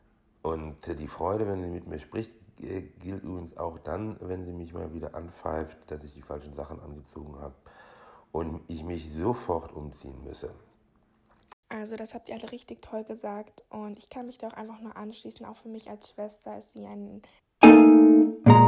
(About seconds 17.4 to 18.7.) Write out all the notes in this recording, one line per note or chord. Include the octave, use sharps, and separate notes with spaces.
A3 A#3 D#4 A4 F5 G#5
A#2 G#3 A#5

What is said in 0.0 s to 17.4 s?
Und die Freude, wenn sie mit mir spricht, äh, gilt übrigens auch dann, wenn sie mich mal wieder anpfeift, dass ich die falschen Sachen angezogen habe und ich mich sofort umziehen müsse. Also das habt ihr alle richtig toll gesagt und ich kann mich da auch einfach nur anschließen. Auch für mich als Schwester ist sie ein